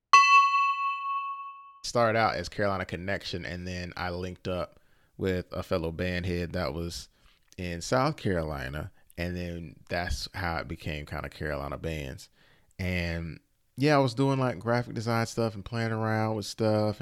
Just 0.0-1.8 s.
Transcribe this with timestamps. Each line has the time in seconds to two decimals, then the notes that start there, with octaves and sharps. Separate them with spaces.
0.13 C#6 E7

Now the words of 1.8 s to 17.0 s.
started out as Carolina Connection, and then I linked up with a fellow band head that was in South Carolina, and then that's how it became kind of Carolina bands. And yeah, I was doing like graphic design stuff and playing around with stuff